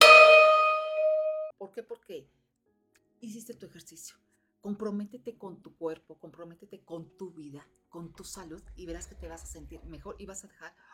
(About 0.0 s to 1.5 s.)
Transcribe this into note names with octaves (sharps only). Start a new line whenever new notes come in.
D#5